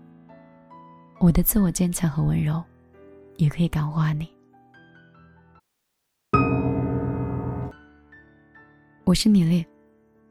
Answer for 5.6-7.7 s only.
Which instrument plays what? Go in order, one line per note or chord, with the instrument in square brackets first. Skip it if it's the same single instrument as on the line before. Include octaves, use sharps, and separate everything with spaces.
[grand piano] E1 C2 F#2 D#6 D#7